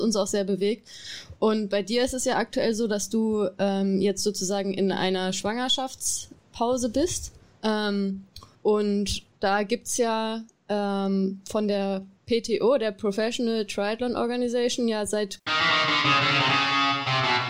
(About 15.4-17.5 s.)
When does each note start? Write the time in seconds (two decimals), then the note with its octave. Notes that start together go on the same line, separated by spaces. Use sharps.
15.48 D#3
15.62 E3
15.71 D#3
15.88 D3
16.05 C#3
16.22 D3
16.31 C#3
16.40 C3
16.49 C#3
17.07 C3
17.23 B2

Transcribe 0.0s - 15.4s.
uns auch sehr bewegt. Und bei dir ist es ja aktuell so, dass du ähm, jetzt sozusagen in einer Schwangerschaftspause bist. Ähm, und da gibt's ja ähm, von der PTO, der Professional Triathlon Organization, ja seit